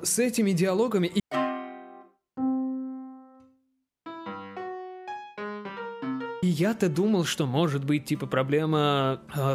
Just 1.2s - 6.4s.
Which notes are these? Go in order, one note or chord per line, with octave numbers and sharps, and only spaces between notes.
G3 C4 F4 G4 D#5 F#5
C4
E4
G2
F#4
G#5
G#3
G3
A#4
C3
A#4